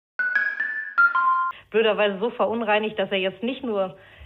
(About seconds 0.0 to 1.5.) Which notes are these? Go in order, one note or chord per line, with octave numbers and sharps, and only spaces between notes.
F#6
G#6
A6
F6
C6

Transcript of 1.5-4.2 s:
blöderweise so verunreinigt, dass er jetzt nicht nur